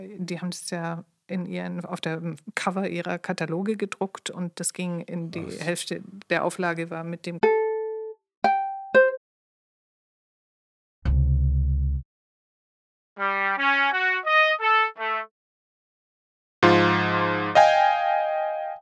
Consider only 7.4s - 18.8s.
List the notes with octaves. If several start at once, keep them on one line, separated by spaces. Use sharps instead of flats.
A4
G5
C5
C#2 C3
G3
C#4
F#4
D#5
A4
A3
G#2 F3 F4
D#5 F5 G5 G#5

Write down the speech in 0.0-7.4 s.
die haben es ja in ihren, auf der Cover ihrer Kataloge gedruckt und das ging in die Hälfte der Auflage war mit dem